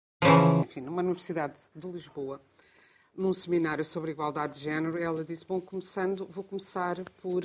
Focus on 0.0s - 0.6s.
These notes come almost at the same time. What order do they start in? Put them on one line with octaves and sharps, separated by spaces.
F3 C#3 E3